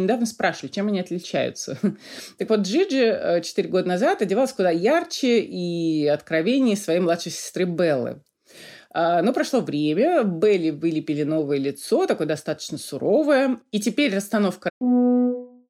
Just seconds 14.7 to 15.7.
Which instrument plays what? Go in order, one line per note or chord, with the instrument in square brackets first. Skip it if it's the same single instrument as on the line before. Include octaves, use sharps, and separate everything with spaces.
[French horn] B3